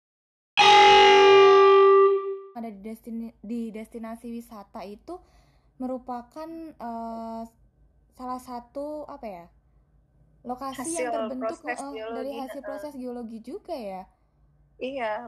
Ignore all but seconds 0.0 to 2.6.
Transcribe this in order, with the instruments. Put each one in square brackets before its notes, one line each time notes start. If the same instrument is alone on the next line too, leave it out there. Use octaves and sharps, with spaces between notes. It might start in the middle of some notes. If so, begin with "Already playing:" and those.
[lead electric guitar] G4 G#5